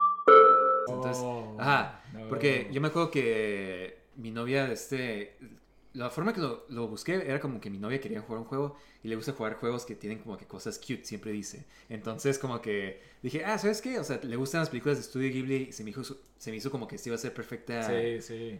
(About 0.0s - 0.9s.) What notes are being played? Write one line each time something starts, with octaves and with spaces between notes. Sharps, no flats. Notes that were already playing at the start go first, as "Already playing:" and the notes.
Already playing: D6
A4 C5 E6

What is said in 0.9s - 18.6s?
Entonces, Oh, ajá, no. porque yo me acuerdo que mi novia, este... La forma que lo, lo busqué era como que mi novia quería jugar un juego y le gusta jugar juegos que tienen como que cosas cute, siempre dice. Entonces como que dije, ah, ¿sabes qué? O sea, le gustan las películas de Studio Ghibli y se me hizo, se me hizo como que este iba a ser perfecta... Sí, sí.